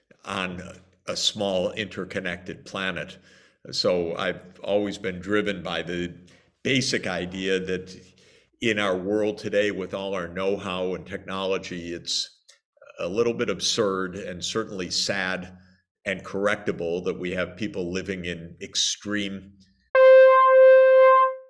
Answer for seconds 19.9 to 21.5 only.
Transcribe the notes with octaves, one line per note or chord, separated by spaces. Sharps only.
C5